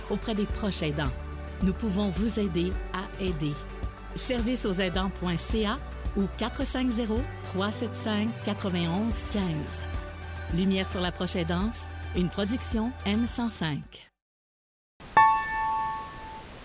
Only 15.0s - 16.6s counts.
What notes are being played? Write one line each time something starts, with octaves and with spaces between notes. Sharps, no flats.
A5 C#6 A6